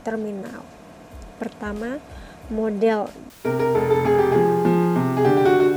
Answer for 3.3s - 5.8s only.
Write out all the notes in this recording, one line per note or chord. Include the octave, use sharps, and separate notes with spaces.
C3 A#4
A#4
F1 A4
A4
F1 G#4
G4
F3 G#4
F3
C3
G#4
D3 G4
G4
F#4
F#4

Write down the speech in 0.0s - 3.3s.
terminal. Pertama, model